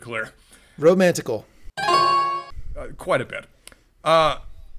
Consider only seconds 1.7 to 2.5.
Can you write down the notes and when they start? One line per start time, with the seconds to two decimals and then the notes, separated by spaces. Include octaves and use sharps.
1.78 G5
1.83 G#5
1.88 F4
1.93 C#5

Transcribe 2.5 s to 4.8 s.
Uh, quite a bit. Uh,